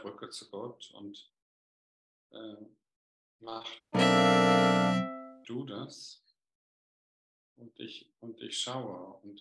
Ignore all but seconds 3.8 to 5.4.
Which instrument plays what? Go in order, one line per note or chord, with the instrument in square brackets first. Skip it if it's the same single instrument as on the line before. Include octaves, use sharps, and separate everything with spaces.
[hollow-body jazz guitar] B1 [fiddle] C4 E5 [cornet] D4 [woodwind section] A4 A#4 F5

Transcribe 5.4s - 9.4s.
du das. Und ich, und ich schaue und